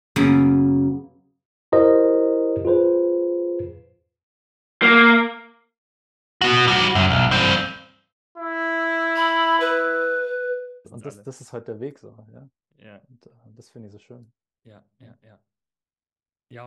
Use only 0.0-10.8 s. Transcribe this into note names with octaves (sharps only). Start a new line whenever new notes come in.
F#2 C#3 A#3 B3
E4 G4 A#4 C5 D#5
F4 G#4 B4 C5
A#3
B3 F#4
G3 F#4
F#2
B1
G2 C4
E4
B5
B4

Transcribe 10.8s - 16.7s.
Wissen's und das, das ist halt der Weg so, ja. Ja, Und äh, das finde ich so schön. ja, ja, ja. Ja,